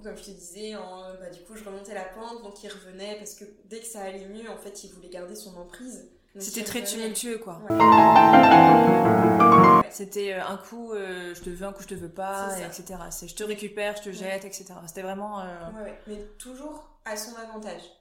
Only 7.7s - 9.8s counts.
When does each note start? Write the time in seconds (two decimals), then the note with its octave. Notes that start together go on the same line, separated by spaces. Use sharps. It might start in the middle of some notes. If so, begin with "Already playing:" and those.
Already playing: A2 E4
7.79 A3 A#5 C6
7.92 A5
7.97 E4 G#5 A#5
8.15 E4 G5 A5
8.33 C4 F5 G5
8.43 A5
8.51 E3 F#5 G#5
8.69 A#3
8.87 F#3
9.05 A2
9.22 A2
9.39 A#3 D6
9.52 C#6
9.58 F#3
9.64 C6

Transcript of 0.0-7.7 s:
comme je te disais, en, bah, du coup, je remontais la pente, donc il revenait, parce que dès que ça allait mieux, en fait, il voulait garder son emprise. C'était très tumultueux, quoi.